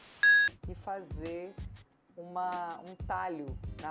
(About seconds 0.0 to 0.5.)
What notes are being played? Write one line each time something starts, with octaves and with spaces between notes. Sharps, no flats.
G#6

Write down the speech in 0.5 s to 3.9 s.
e fazer uma, um talho na